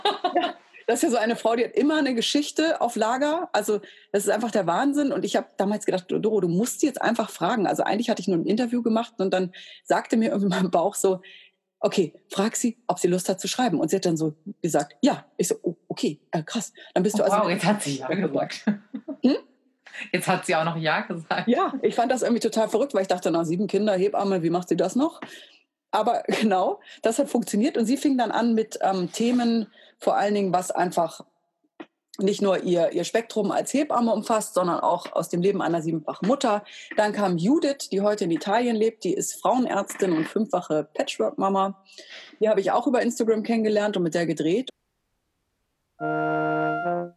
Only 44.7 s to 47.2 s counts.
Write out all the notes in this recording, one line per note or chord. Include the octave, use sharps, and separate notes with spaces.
D#3 F5
F3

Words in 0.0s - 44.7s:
ja, das ist ja so eine Frau, die hat immer eine Geschichte auf Lager. Also das ist einfach der Wahnsinn. Und ich habe damals gedacht, Doro, du musst sie jetzt einfach fragen. Also eigentlich hatte ich nur ein Interview gemacht und dann sagte mir irgendwie mein Bauch so, okay, frag sie, ob sie Lust hat zu schreiben. Und sie hat dann so gesagt, ja. Ich so, oh, okay, äh, krass. Dann bist du oh, also. Wow, jetzt hat sie ja gesagt. Hm? Jetzt hat sie auch noch Ja gesagt. Ja, ich fand das irgendwie total verrückt, weil ich dachte, na, sieben Kinder, Hebamme, wie macht sie das noch? Aber genau, das hat funktioniert und sie fing dann an mit ähm, Themen, vor allen Dingen, was einfach nicht nur ihr, ihr Spektrum als Hebamme umfasst, sondern auch aus dem Leben einer siebenfachen Mutter. Dann kam Judith, die heute in Italien lebt, die ist Frauenärztin und fünffache Patchwork-Mama. Die habe ich auch über Instagram kennengelernt und mit der gedreht.